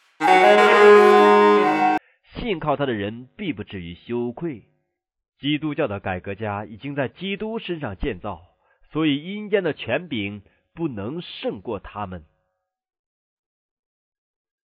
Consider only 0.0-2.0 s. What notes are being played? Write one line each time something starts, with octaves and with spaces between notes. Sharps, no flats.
D#3
G#5
F#3 F#5
G#3 D#5
G#3 A#4
A#3
G#3 G#4
F#4
D#4
F#3
D#3 F#5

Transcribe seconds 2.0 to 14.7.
信靠他的人必不至于羞愧。”基督教的改革家已经在基督身上建造，所以阴间的权柄不能胜过他们。